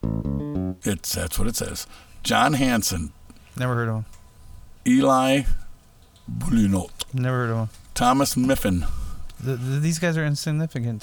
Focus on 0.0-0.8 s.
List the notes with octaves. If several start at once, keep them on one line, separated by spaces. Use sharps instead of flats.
A1
C#2
D3
F#2